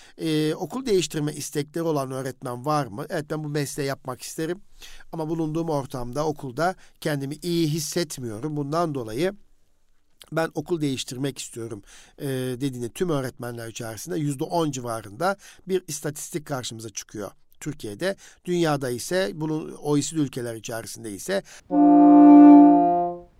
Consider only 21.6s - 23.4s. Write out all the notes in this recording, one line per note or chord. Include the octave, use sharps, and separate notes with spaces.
F3 D4